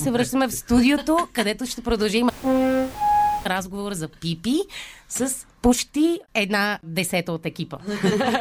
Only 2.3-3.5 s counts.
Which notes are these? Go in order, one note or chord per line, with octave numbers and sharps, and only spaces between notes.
C4
G#5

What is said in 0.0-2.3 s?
се връщаме в студиото, където ще продължим